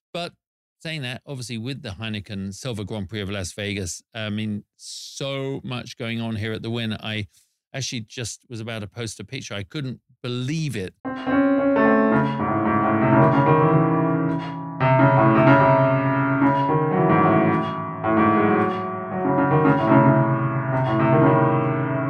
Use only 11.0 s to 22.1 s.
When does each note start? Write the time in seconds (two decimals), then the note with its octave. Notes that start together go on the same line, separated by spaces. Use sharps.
11.05 C4
11.27 C4
11.31 C#4
11.58 C#4
11.76 A3
11.85 C4
12.12 C#3
12.39 G#2
12.47 A2
12.65 G#2
12.83 A2
13.01 C3
13.12 C#3
13.19 D#3
13.33 C#3
13.46 D#3
13.60 E3
13.74 D#3
14.80 C3
14.99 C#3
15.17 A2
15.35 C3
15.47 C#3
15.60 C3
16.42 C#3
16.69 D#3
16.91 F#3
16.95 E3
17.09 G#2
17.23 A2
18.04 A2
18.17 G#2
18.37 G#3
18.44 F#3
19.11 F#3
19.25 C#3
19.38 C#3
19.51 D#3
19.65 C#3
19.79 A2
19.87 C3
19.91 C#3
20.05 C#3
20.72 C3
20.86 A2
20.99 C3
21.12 D#3
21.21 C#3
21.26 D#3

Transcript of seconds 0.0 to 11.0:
But saying that, obviously, with the Heineken Silver Grand Prix of Las Vegas, I mean, so much going on here at the Wynn. I actually just was about to post a picture. I couldn't believe it.